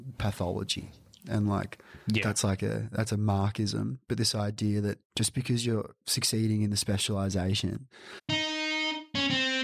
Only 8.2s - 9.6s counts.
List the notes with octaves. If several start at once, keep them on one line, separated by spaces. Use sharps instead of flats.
D#4
C#4
C4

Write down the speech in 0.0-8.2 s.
pathology and like Yeah. that's like a that's a markism but this idea that just because you're succeeding in the specialization